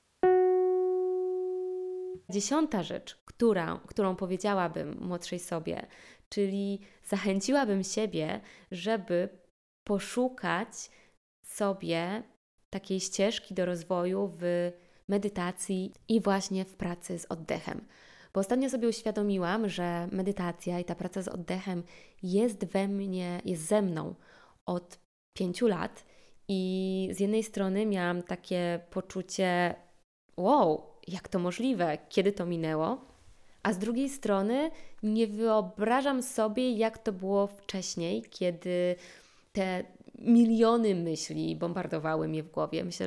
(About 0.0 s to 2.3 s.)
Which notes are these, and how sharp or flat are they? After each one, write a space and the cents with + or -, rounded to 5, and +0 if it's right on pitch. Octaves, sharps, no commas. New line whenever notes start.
F#4 -5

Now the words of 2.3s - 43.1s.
dziesiąta rzecz, która, którą powiedziałabym młodszej sobie, czyli zachęciłabym siebie, żeby poszukać sobie takiej ścieżki do rozwoju w medytacji i właśnie w pracy z oddechem. Bo ostatnio sobie uświadomiłam, że medytacja i ta praca z oddechem jest we mnie, jest ze mną od pięciu lat. I z jednej strony miałam takie poczucie, wow, jak to możliwe, kiedy to minęło, a z drugiej strony nie wyobrażam sobie, jak to było wcześniej, kiedy te miliony myśli bombardowały mnie w głowie. Myślę,